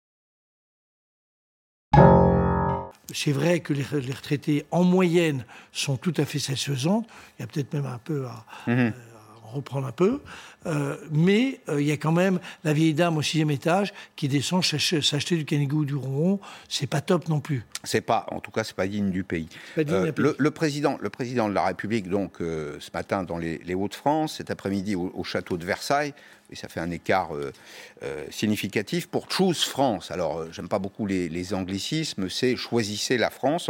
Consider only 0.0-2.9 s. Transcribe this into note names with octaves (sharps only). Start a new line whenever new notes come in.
F1 C#2 G#5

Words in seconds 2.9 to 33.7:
c'est vrai que les, retraités, en moyenne, sont tout à fait satisfaisants. Il y a peut-être même un peu à, mhm. euh, reprendre un peu. Euh, mais euh, il y a quand même la vieille dame au sixième étage qui descend s'acheter du canigou ou du ronron. C'est pas top non plus. C'est pas, en tout cas, c'est pas digne du pays. le, président, le président de la République, donc ce matin dans les, Hauts-de-France, cet après-midi au, château de Versailles, et ça fait un écart euh, euh, significatif pour Choose France. Alors, euh, j'aime pas beaucoup les, anglicismes, c'est choisissez la France.